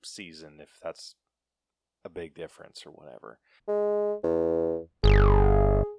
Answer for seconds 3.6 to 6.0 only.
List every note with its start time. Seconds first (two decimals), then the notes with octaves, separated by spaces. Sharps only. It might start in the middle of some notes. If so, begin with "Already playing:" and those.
3.68 G#3
4.24 E2
5.04 G1 G#4